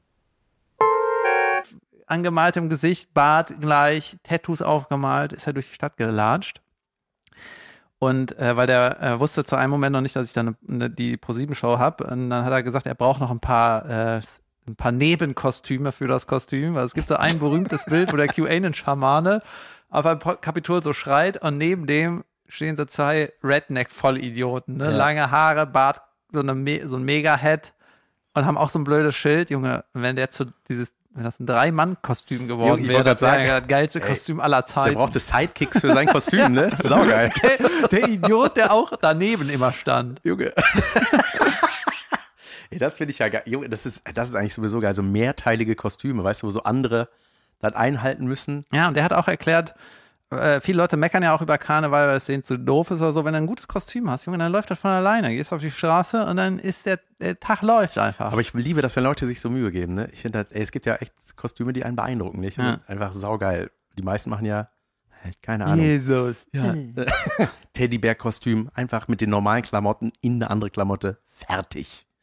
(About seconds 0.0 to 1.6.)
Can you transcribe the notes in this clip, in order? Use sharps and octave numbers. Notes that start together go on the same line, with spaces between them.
A4 A#4 C5 C6
F#4 C#5 G5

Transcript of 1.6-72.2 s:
angemaltem Gesicht, Bart gleich, Tattoos aufgemalt, ist er durch die Stadt gelatscht. Und äh, weil der äh, wusste zu einem Moment noch nicht, dass ich dann eine, die Pro-7-Show habe, und dann hat er gesagt, er braucht noch ein paar äh, ein paar Nebenkostüme für das Kostüm, weil es gibt so ein berühmtes Bild, wo der QAnon-Schamane auf einem Kapitol so schreit und neben dem stehen so zwei Redneck-Vollidioten, ne? Ja. lange Haare, Bart, so, eine, Me- so ein Mega-Head und haben auch so ein blödes Schild, Junge, wenn der zu dieses, wenn das ein Drei-Mann-Kostüm geworden ich wäre, das wäre das geilste ey, Kostüm aller Der Zeiten. brauchte Sidekicks für sein Kostüm, ne? Saugeil. der, der Idiot, der auch daneben immer stand. Junge. Ey, das finde ich ja geil. Junge, das ist, das ist eigentlich sowieso geil. So mehrteilige Kostüme, weißt du, wo so andere das einhalten müssen. Ja, und der hat auch erklärt, äh, viele Leute meckern ja auch über Karneval, weil es denen zu doof ist oder so. Wenn du ein gutes Kostüm hast, Junge, dann läuft das von alleine. Gehst auf die Straße und dann ist der, der Tag läuft einfach. Aber ich liebe das, wenn Leute sich so Mühe geben, ne? Ich finde, das- ey, es gibt ja echt Kostüme, die einen beeindrucken, nicht? Ja. Einfach saugeil. Die meisten machen ja, keine Ahnung. Jesus. Ja. Teddybär-Kostüm, einfach mit den normalen Klamotten in eine andere Klamotte, fertig.